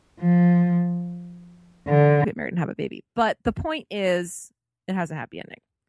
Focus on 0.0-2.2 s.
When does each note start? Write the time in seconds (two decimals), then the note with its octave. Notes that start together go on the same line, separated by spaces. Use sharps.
0.21 F3
1.88 D3